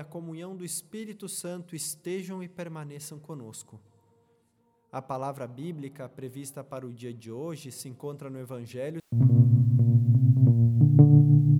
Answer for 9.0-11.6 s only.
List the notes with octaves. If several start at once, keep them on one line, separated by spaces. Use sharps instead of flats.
A#2
C3
A#2
A2
A#2
C3
C3
A#2
D3
D3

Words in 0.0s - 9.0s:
a comunhão do Espírito Santo estejam e permaneçam conosco a palavra bíblica prevista para o dia de hoje se encontra no Evangelho